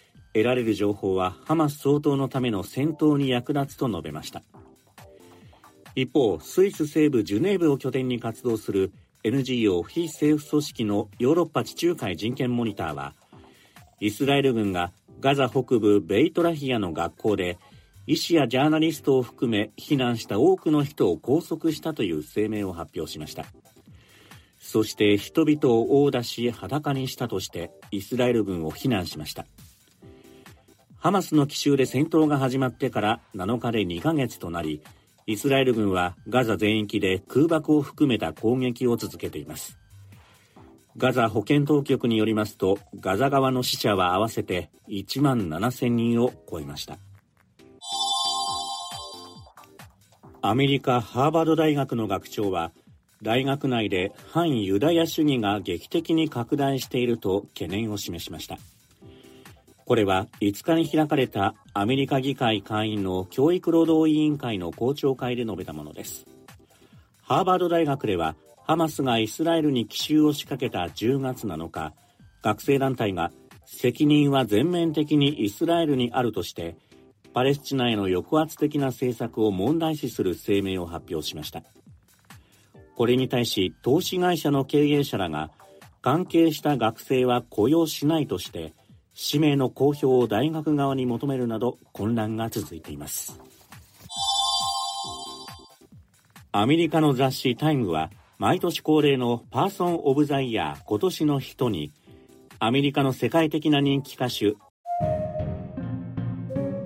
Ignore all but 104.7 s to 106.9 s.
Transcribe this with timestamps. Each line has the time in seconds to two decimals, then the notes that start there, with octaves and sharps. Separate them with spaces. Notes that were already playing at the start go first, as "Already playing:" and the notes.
104.86 F5
105.00 F2 C3 D#3 G3 D#5
105.39 F2 C3 D#3 G3
105.77 A#2 F3 C4
106.17 A#2 F3 C4
106.50 C5
106.55 C3 G3 A#3 C#4 C#5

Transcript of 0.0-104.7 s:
得られる情報はハマス総統のための戦闘に役立つと述べました。一方、スイス西部ジュネーブを拠点に活動する NGO 非政府組織のヨーロッパ地中海人権モニターは、イスラエル軍がガザ北部ベイトラヒアの学校で医師やジャーナリストを含め避難した多くの人を拘束したという声明を発表しました。そして人々を殴打し裸にしたとしてイスラエル軍を非難しました。ハマスの奇襲で戦闘が始まってから7日で2ヶ月となり、イスラエル軍はガザ全域で空爆を含めた攻撃を続けています。ガザ保健当局によりますと、ガザ側の死者は合わせて1万7000人を超えました。アメリカ・ハーバード大学の学長は、大学内で反ユダヤ主義が劇的に拡大していると懸念を示しました。これは5日に開かれたアメリカ議会会員の教育労働委員会の公聴会で述べたものです。ハーバード大学では ハマスがイスラエルに奇襲を仕掛けた10月7日、学生団体が責任は全面的にイスラエルにあるとして、パレスチナへの抑圧的な政策を問題視する声明を発表しました。これに対し投資会社の経営者らが関係した学生は雇用しないとして氏名の公表を大学側に求めるなど混乱が続いています。アメリカの雑誌タイムは毎年恒例のパーソン・オブ・ザ・イヤー今年の人にアメリカの世界的な人気歌手